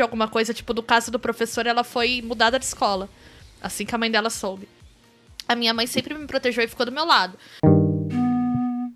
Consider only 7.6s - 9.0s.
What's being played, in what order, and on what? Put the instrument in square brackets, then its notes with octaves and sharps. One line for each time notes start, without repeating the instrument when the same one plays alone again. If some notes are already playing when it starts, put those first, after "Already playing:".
[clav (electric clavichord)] G2 D#3
[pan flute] B3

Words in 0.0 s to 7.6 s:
alguma coisa, tipo do caso do professor, ela foi mudada de escola. Assim que a mãe dela soube. A minha mãe sempre me protegeu e ficou do meu lado.